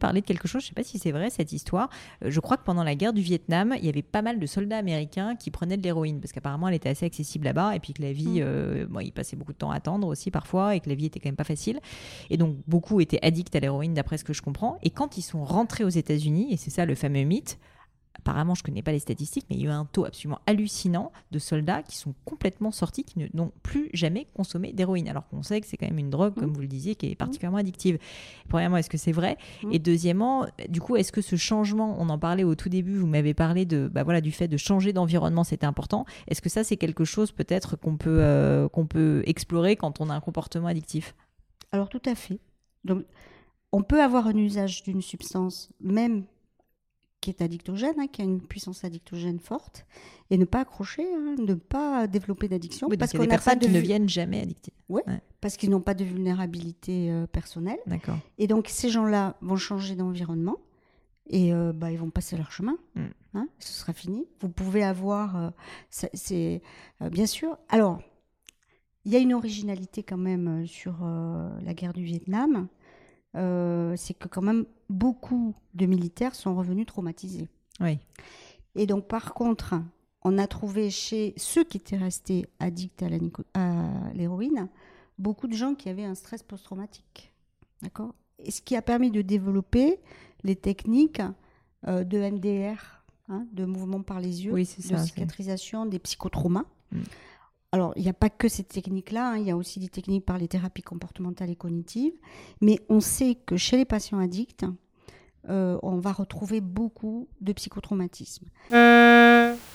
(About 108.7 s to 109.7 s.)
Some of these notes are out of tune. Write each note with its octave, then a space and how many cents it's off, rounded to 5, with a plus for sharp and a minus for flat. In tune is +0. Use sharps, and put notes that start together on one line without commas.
A#3 +30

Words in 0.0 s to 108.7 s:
parler de quelque chose, je ne sais pas si c'est vrai cette histoire. je crois que pendant la guerre du Vietnam, il y avait pas mal de soldats américains qui prenaient de l'héroïne parce qu'apparemment elle était assez accessible là-bas et puis que la vie, mmh. bon, ils passaient beaucoup de temps à attendre aussi parfois et que la vie était quand même pas facile. Et donc, beaucoup étaient addicts à l'héroïne d'après ce que je comprends. Et quand ils sont rentrés aux États-Unis, et c'est ça le fameux mythe. Apparemment, je ne connais pas les statistiques, mais il y a eu un taux absolument hallucinant de soldats qui sont complètement sortis, qui n'ont plus jamais consommé d'héroïne, alors qu'on sait que c'est quand même une drogue, comme mmh. vous le disiez, qui est particulièrement addictive. Premièrement, est-ce que c'est vrai? Mmh. Et deuxièmement, du coup, est-ce que ce changement, on en parlait au tout début, vous m'avez parlé de, bah voilà, du fait de changer d'environnement, c'était important. Est-ce que ça, c'est quelque chose peut-être qu'on peut, euh, qu'on peut explorer quand on a un comportement addictif? Alors tout à fait. Donc on peut avoir un usage d'une substance, même qui est addictogène, hein, qui a une puissance addictogène forte, et ne pas accrocher, hein, ne pas développer d'addiction. parce qu'on n'a pas de... qui ne viennent jamais addictés. Oui, parce qu'ils n'ont pas de vulnérabilité euh, personnelle. D'accord. Et donc ces gens-là vont changer d'environnement et euh, bah, ils vont passer leur chemin. Mm. Hein, ce sera fini. Vous pouvez avoir, euh, c'est bien sûr. Alors, il y a une originalité quand même sur la guerre du Vietnam euh, c'est que quand même beaucoup de militaires sont revenus traumatisés. Oui. Et donc par contre, on a trouvé chez ceux qui étaient restés addicts à l'héroïne beaucoup de gens qui avaient un stress post-traumatique. D'accord? Et ce qui a permis de développer les techniques euh, de MDR, hein, de mouvement par les yeux, de cicatrisation des psychotraumas. Mm alors, il n'y a pas que ces techniques-là, hein, il y a aussi des techniques par les thérapies comportementales et cognitives, mais on sait que chez les patients addicts, euh, on va retrouver beaucoup de psychotraumatismes.